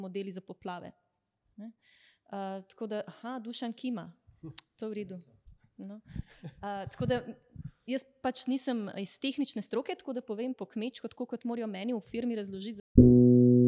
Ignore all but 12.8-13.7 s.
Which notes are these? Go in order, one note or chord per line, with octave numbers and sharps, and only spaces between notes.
B2